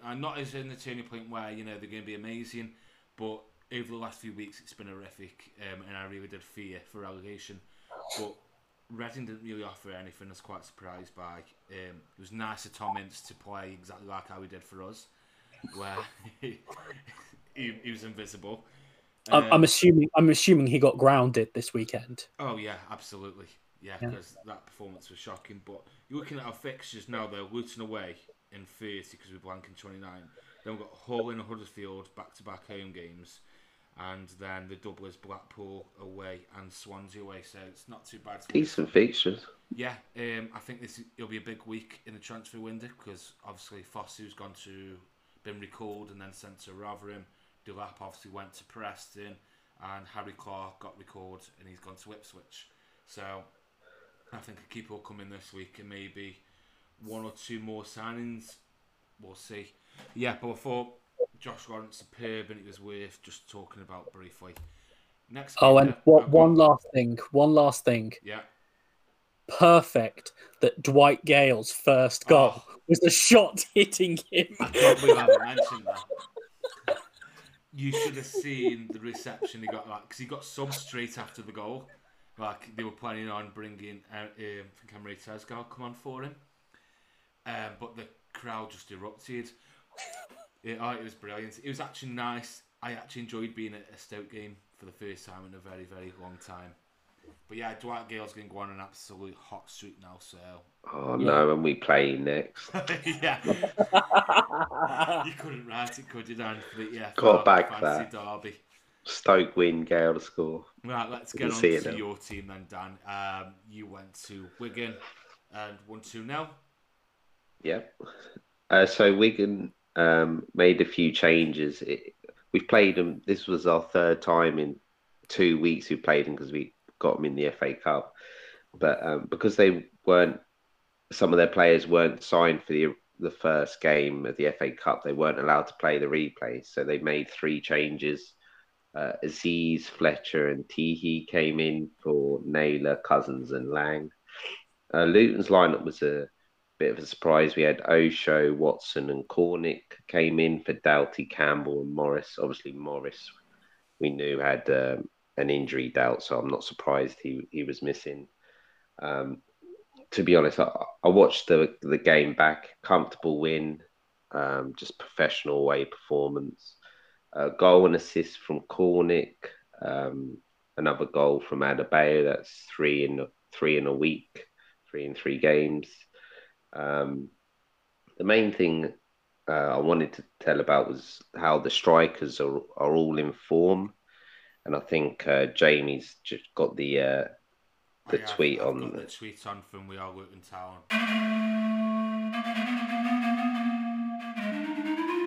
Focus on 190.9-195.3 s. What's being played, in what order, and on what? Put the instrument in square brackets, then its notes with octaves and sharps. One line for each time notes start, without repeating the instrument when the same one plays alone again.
[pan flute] A3
A#3
A3
A#3
A#3
A3
B3
A#3
A#3
B3
A#3
B3
A#3
A#3
A3
G#3
D4
D#4
D4
D#4
E4
F4